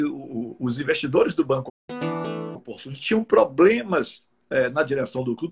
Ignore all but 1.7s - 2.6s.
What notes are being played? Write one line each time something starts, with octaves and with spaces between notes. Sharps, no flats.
B3
E3 D4
A3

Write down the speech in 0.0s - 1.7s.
o, os investidores do Banco